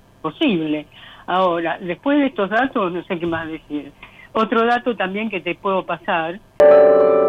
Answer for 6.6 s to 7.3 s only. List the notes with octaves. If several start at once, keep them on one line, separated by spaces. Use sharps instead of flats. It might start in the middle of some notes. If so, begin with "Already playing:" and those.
Already playing: F#2 D3 G3 C4 D5
E5
D5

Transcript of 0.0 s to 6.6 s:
posible. Ahora, después de estos datos, no sé qué más decir. Otro dato también que te puedo pasar